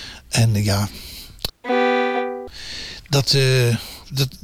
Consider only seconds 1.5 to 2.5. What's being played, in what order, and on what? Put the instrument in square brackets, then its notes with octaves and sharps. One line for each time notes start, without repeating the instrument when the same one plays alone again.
[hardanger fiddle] B3 G4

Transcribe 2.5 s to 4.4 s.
dat, dat,